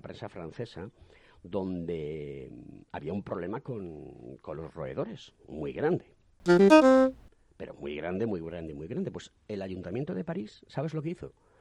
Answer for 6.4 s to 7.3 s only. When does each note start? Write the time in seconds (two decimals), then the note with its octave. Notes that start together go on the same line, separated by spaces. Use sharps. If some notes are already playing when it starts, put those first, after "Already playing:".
6.48 F3
6.59 G3
6.70 D#4
6.81 C4